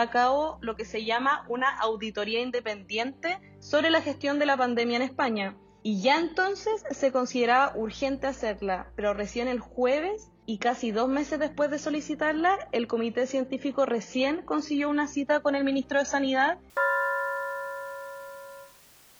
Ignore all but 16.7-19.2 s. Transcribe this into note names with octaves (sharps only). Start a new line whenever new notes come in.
C#5 B5 C6 F6 A6